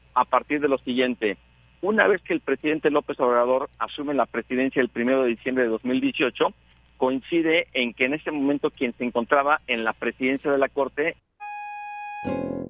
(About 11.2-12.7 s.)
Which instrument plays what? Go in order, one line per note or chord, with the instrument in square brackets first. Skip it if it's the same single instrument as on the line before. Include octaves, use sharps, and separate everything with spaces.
[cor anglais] G#5
[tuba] F1 [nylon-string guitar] B3 C#4 C5